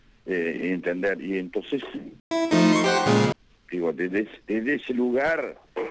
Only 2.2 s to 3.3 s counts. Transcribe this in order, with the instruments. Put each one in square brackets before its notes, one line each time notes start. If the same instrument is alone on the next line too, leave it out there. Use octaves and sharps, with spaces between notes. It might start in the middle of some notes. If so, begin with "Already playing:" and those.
[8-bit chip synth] E4
F3 A3 D#4
C6 C#6
G4 C5 F#5
A#2 C#3 G#3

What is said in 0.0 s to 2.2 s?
eh, entender. Y entonces,